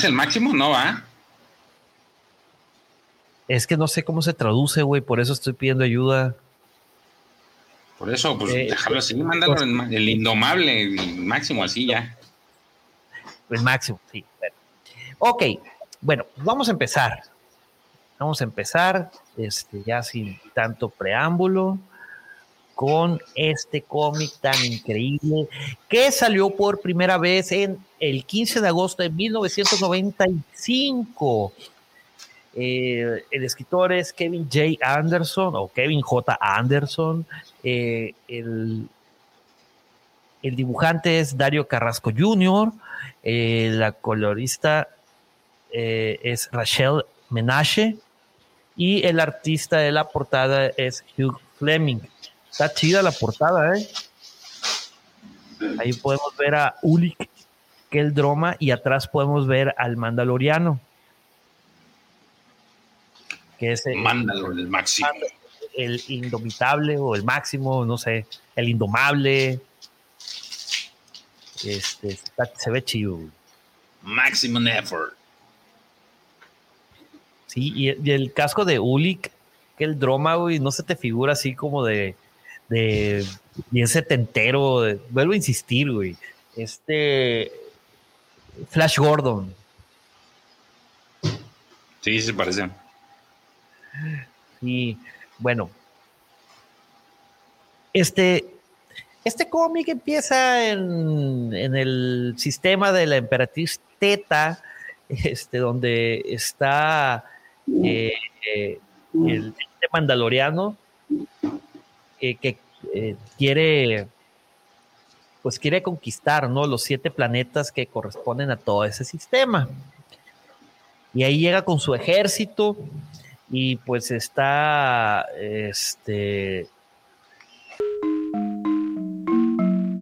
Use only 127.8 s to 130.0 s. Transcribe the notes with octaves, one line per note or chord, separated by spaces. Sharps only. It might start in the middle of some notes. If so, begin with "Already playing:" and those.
Already playing: G#4
D#4
G#3
D#4
F#3
A#3 E4
F#3